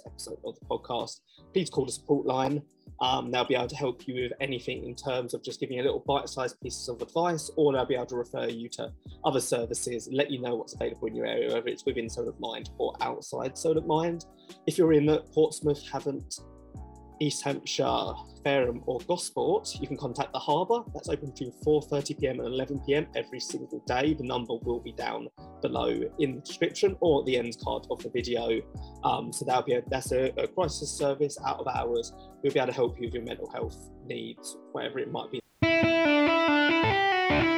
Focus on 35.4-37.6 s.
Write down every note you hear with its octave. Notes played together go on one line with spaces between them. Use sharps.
E4
E4
D4
E4
D4
E4
A4
G4
F#4
D4
E4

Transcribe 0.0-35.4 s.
episode of the podcast, please call the support line. Um, they'll be able to help you with anything in terms of just giving you little bite-sized pieces of advice, or they'll be able to refer you to other services, let you know what's available in your area, whether it's within of Mind or outside of Mind. If you're in Portsmouth, Havant East Hampshire, Fareham, or Gosport, you can contact the Harbour. That's open between 4:30 pm and 11 pm every single day. The number will be down below in the description or the end card of the video. Um, so that'll be a, that's a, a, crisis service out of hours. We'll be able to help you with your mental health needs, whatever it might be